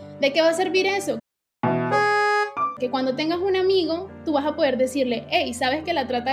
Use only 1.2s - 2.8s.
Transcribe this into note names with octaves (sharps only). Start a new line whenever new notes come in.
B2 E3
G#4 C#5
D6